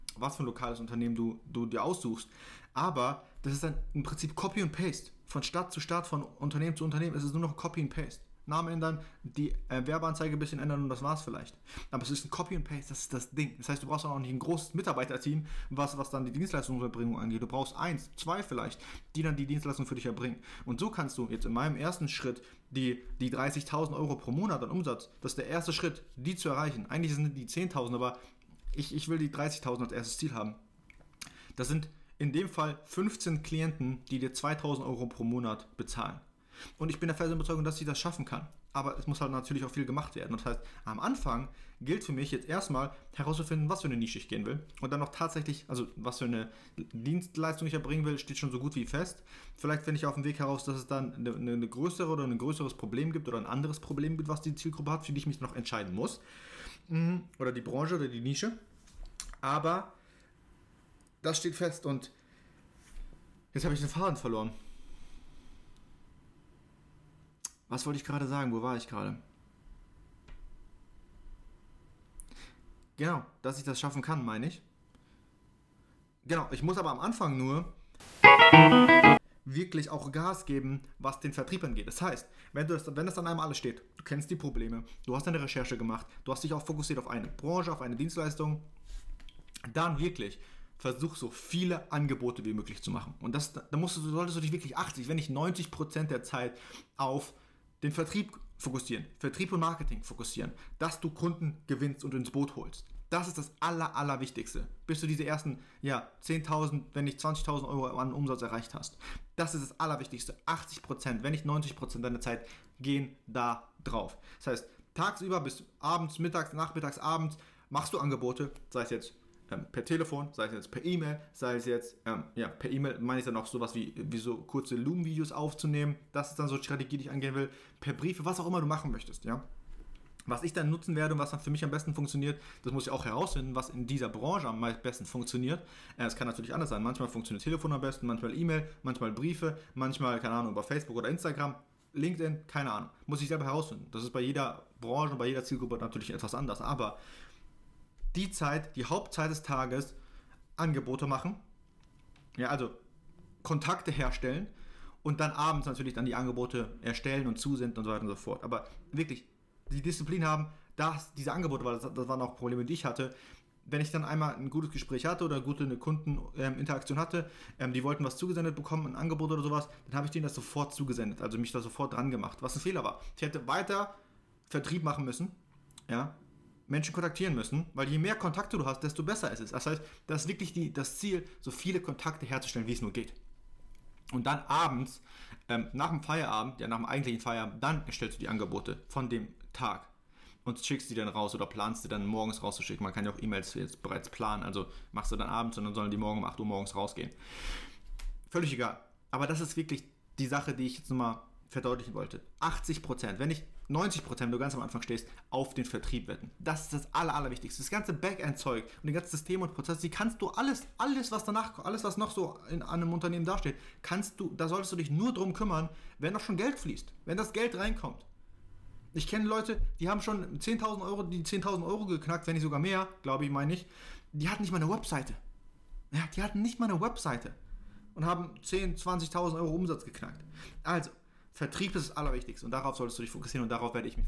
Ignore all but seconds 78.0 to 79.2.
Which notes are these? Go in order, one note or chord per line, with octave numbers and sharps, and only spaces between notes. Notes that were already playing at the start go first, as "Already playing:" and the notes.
G#4 B4 C#5
A#4 E5
D#3 E3 E4 G5 A#5
B3
E4
D3 A#3 E4 G#4